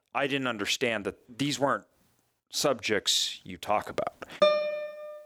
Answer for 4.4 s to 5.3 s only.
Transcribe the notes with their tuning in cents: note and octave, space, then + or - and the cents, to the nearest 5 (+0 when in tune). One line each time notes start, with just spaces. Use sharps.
D5 +40